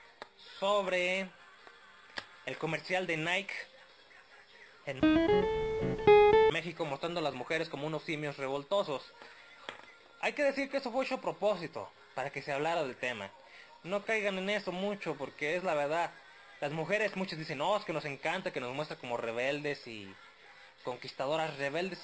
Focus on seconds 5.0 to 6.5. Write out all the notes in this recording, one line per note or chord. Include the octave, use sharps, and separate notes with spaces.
D2 D#4
E4
C3 D#3 F#3 G#4
A4
D2
C3 D#3 F#3
A4
D2 G#4
F#3 A4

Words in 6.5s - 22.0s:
México mostrando a las mujeres como unos simios revoltosos. Hay que decir que eso fue hecho a propósito, para que se hablara del tema. No caigan en eso mucho, porque es la verdad. Las mujeres, muchos dicen, no, es que nos encanta que nos muestra como rebeldes y conquistadoras. ¿Rebeldes